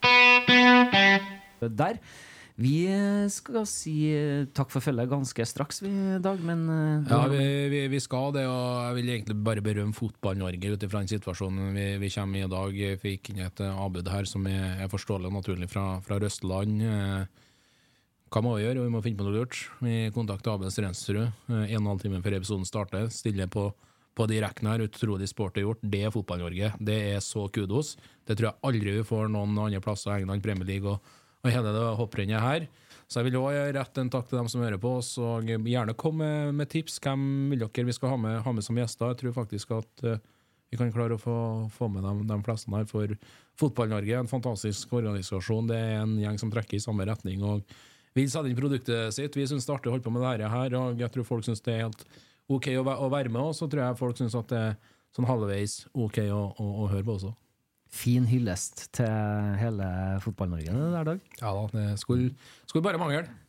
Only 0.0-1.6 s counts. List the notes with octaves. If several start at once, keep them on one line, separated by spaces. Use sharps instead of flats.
B3
B3
G3